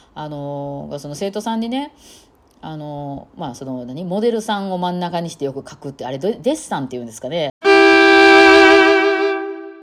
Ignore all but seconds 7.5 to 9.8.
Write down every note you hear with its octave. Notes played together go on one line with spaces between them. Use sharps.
E4 G4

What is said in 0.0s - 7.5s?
あの、その生徒さんにね、あのまあその何モデルさんを真ん中にしてよく描くってあれデッサンっていうんですかね。